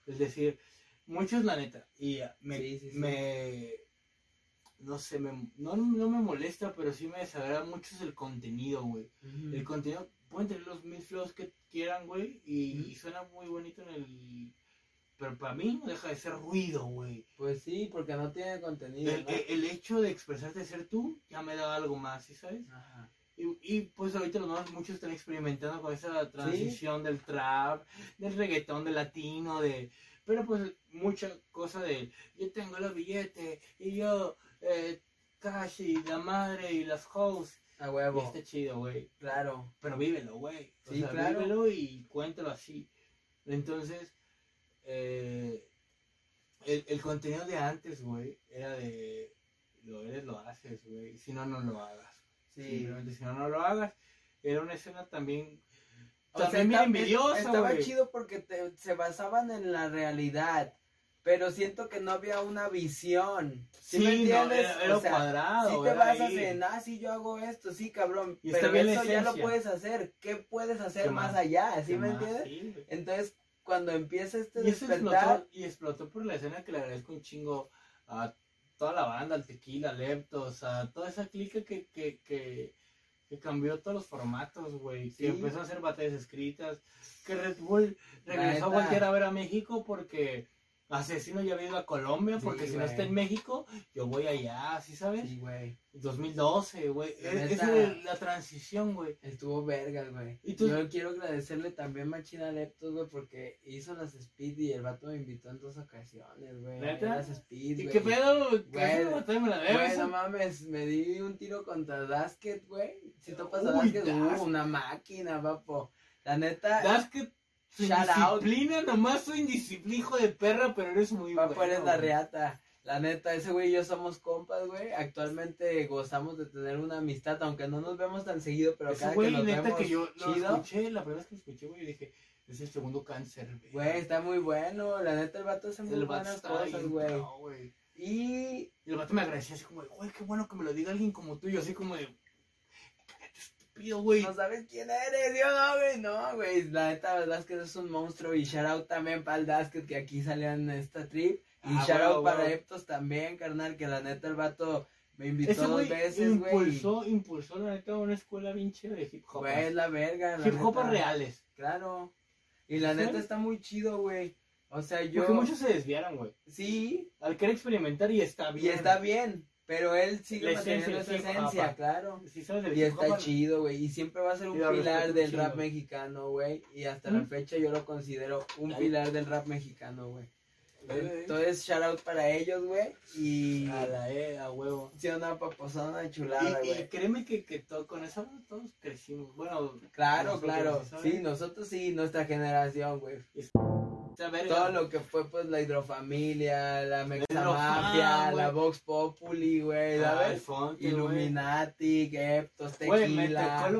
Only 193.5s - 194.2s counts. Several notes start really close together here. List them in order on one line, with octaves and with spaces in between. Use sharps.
A2 F3 D3